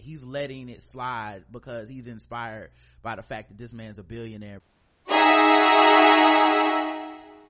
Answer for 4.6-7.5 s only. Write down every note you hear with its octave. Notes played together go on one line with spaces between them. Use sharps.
D#4 F#4 G#4 E5 F#5 G5